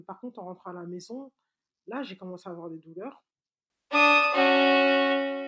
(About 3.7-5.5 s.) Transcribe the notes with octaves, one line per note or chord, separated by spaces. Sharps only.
D4 D#6
C#4 F#4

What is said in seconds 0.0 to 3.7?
Par contre, en rentrant à la maison, là, j'ai commencé à avoir des douleurs.